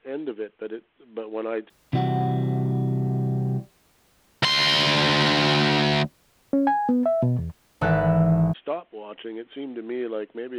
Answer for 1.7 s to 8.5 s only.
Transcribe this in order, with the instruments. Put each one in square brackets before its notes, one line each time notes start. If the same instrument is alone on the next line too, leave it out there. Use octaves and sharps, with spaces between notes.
[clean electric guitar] C3 E3 G3 F#4 F#5
[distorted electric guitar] D2 C6
[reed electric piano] C#4
G#5
B3
E5
B2
E2
[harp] G#1 E3 A4 B4 E5 F#6